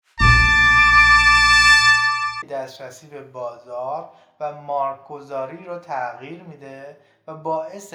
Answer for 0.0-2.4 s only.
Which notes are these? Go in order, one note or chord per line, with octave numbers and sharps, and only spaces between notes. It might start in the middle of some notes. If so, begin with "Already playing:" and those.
A#1 B2 A5 D6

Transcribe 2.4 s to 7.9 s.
دسترسی به بازار و مارکگذاری رو تغییر میده و باعث